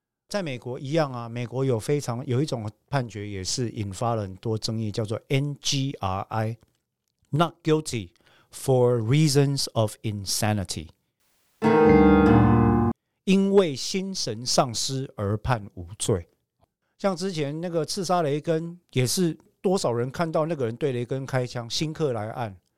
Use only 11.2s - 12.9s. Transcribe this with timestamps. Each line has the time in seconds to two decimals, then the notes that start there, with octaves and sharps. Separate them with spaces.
11.62 E2 D#3 A3
11.85 D2 G2 C7
12.26 F#2 A#2